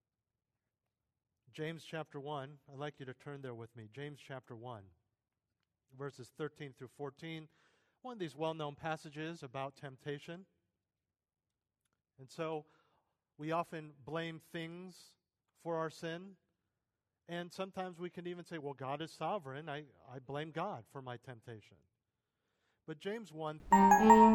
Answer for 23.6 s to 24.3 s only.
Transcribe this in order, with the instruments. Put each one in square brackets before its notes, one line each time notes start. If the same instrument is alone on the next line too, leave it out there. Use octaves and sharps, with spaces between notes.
[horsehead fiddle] G3 [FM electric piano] A#5
[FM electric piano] G#5
[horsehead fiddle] A3
[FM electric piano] A#5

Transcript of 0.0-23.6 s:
James chapter 1, I'd like you to turn there with me. James chapter 1, verses 13 through 14. One of these well known passages about temptation. And so we often blame things for our sin. And sometimes we can even say, well, God is sovereign. I, I blame God for my temptation. But James 1